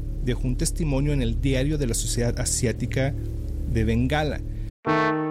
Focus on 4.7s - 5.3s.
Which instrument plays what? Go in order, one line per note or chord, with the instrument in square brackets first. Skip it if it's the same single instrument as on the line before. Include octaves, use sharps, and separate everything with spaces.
[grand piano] D#3 [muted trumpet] A3